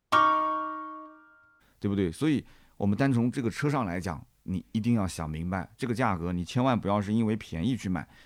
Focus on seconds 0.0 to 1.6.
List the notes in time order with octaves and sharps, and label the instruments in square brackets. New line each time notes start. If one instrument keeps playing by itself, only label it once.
[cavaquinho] D#4 C#6 [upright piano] D6 F6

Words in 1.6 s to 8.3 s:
对不对？所以，我们单从这个车上来讲，你一定要想明白这个价格，你千万不要是因为便宜去买，